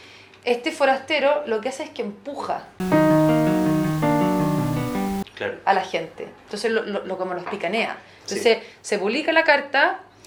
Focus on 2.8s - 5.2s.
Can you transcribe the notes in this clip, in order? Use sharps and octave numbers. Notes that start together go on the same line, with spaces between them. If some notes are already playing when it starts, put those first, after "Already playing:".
Already playing: F#3
D#3 D#4
D#3
A#3
F#3
D#3
D#3
A#3 D4
F#3
D#3
B2
B3
G3